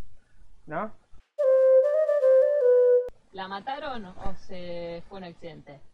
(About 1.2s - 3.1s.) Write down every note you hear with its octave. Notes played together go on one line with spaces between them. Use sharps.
D5
C5
D5
D#5
D5
C5
D5
B4